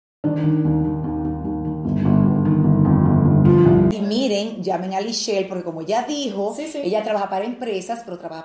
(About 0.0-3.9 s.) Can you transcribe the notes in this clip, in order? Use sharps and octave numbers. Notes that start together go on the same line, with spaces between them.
D#3 D4
D#3
D#2
D#3
D#2
D#2
D#2
D#3
G1
G1
G1
D#3
G1
F2
G1
G1
F3 F4
C2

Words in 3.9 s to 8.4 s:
Y miren, llamen a Lichelle, porque como ya dijo, ella trabaja para empresas, pero trabaja